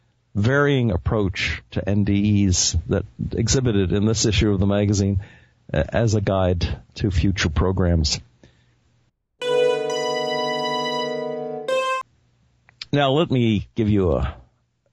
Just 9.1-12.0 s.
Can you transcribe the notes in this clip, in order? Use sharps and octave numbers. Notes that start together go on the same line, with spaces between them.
D3 D#3 B3 B4
B5
C5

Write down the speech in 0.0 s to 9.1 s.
varying approach to NDEs that exhibited in this issue of the magazine uh, as a guide to future programs.